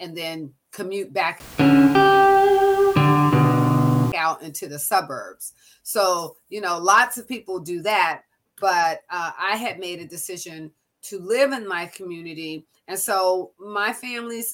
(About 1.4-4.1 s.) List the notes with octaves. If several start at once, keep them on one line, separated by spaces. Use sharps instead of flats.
D3 C#4
G4
D3
B2 D3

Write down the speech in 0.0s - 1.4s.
and then commute back